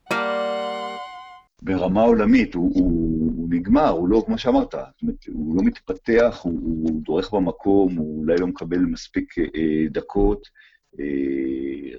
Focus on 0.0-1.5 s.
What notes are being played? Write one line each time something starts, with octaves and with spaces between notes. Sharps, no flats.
G3 A#3 D5 F#5 C6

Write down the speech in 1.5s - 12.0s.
ברמה עולמית, הוא, הוא, הוא נגמר, הוא לא, כמו שאמרת, אומרת, הוא לא מתפתח, הוא, הוא דורך במקום, הוא אולי לא מקבל מספיק אה, דקות. אה,